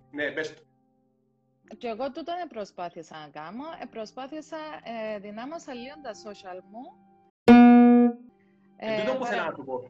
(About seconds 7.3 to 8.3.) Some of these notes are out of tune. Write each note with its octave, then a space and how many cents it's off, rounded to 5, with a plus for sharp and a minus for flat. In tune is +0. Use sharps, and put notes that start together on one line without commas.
B3 -40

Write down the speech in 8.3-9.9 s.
Ε, τούτο που θέλω να σου πω.